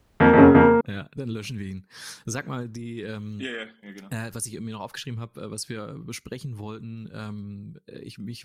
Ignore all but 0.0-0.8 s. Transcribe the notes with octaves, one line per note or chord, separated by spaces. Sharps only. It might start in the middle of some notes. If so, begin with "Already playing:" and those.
F2 A#3
F2
F#2 C#3
F2 A#3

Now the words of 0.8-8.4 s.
Ja, dann löschen wir ihn. Sag mal, die, ähm, ja, ja, ja, genau. Äh, was ich irgendwie noch aufgeschrieben habe, äh, was wir besprechen wollten, ähm, ich, mich